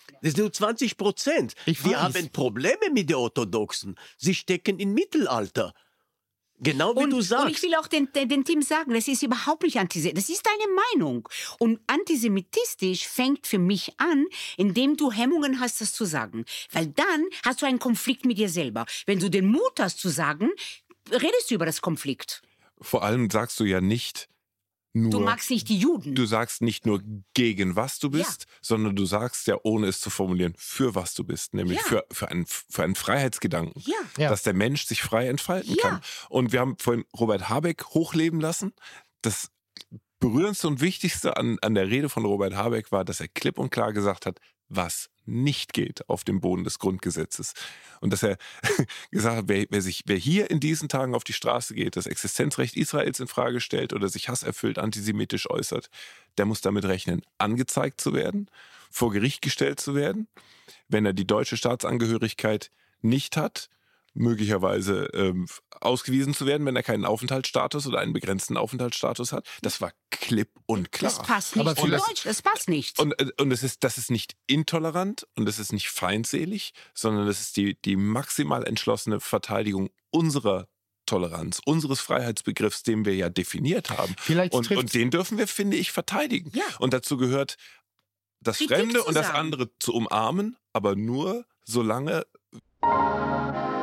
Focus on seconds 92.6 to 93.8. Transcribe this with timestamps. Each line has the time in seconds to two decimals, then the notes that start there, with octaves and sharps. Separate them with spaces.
92.83 D#2 C#3 G#3 C#4 A#5
92.92 C6
93.00 A#5
93.50 D#3 G#3 C4 F4